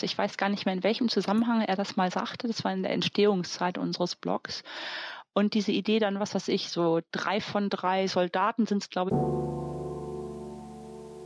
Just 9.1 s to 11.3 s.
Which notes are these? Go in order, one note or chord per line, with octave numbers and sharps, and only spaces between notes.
D2 D3 F3 B3 F#4